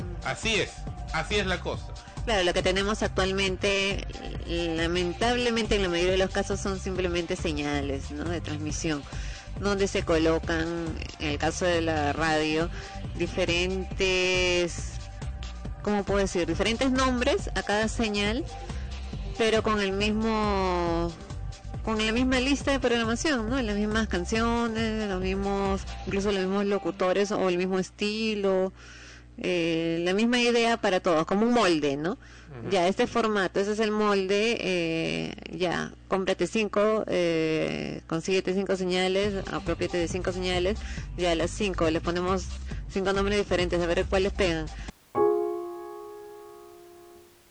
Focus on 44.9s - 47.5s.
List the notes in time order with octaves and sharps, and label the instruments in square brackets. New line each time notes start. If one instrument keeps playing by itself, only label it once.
[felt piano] F4 G#4 G#5 C#6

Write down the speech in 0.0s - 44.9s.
Así es, así es la cosa. Claro, lo que tenemos actualmente, lamentablemente en la mayoría de los casos son simplemente señales ¿no? de transmisión, donde se colocan, en el caso de la radio, diferentes, ¿cómo puedo decir? Diferentes nombres a cada señal, pero con el mismo con la misma lista de programación, ¿no? Las mismas canciones, los mismos, incluso los mismos locutores o el mismo estilo, eh, la misma idea para todos, como un molde, ¿no? Ya, este formato, ese es el molde, eh, ya, cómprate cinco, eh, consíguete cinco señales, apropiate de cinco señales, ya las cinco, le ponemos cinco nombres diferentes, a ver cuáles pegan.